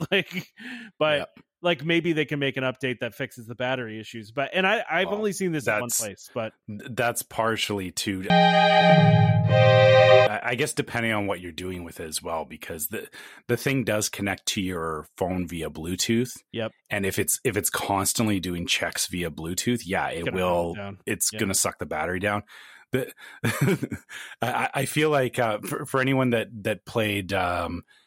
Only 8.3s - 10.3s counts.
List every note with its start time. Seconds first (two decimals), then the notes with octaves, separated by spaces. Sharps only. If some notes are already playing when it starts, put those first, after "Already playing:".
Already playing: F3 G#4 D#5 G5
8.81 F3
8.90 D#3
8.98 A#2
9.07 G#2
9.49 A#2 G4 C5 D#5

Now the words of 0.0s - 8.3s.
Like, but Yep. Like maybe they can make an update that fixes the battery issues. But and I I've Well, only seen this in one place, but that's partially too.